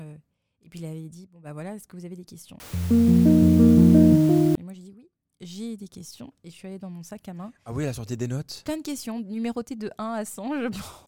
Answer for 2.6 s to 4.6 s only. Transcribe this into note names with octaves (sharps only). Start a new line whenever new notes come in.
F2
A#3
F3
D#4
F2
A#3
F3
D#4
D#3
F4